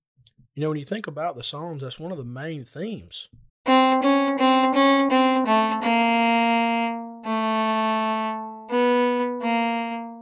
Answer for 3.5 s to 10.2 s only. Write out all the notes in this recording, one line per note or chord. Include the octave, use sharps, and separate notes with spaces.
C4
C#4
C4
C#4
C4
A3
A#3
A3
B3
A#3